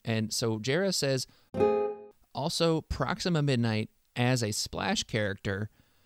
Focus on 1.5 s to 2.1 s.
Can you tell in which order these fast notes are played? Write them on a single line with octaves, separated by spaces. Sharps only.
C4 A3 G#4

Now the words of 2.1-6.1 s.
also Proxima Midnight as a splash character,